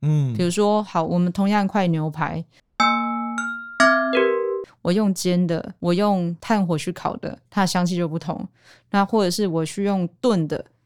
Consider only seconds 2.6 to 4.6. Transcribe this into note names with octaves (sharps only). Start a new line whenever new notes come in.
A#3 G#5 E6 C#7
F6
C4 E5 D6 F6 G#6
G4 A#4 B4